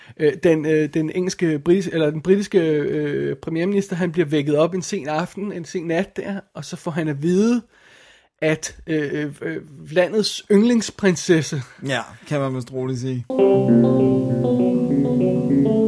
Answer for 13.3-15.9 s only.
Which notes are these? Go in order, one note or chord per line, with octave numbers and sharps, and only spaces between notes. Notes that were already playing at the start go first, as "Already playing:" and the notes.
Already playing: C4
G3
C2
A#2
C4
G3
C2
A#2
B3
F#3
D#2
C#3
B3
F#3
D#2
C#3
A3